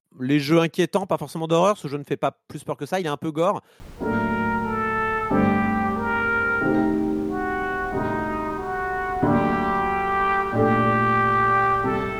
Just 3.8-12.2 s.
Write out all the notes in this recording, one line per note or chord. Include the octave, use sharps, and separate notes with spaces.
A2 F#3 A#3 D4 A4 A#4
A4
G2 D3 A3 C4 G4
A#4
C3 D#3 A3 C4 G4
F#4
D2 C3 G3 D#4
F#4
D2 D3 F#3 A#3 D4 G4
A#2 A3 D4 G4 A4
C2 C3 G3 A4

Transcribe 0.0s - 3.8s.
les jeux inquiétants, pas forcément d'horreur. Ce jeu ne fait pas plus peur que ça. Il est un peu gore,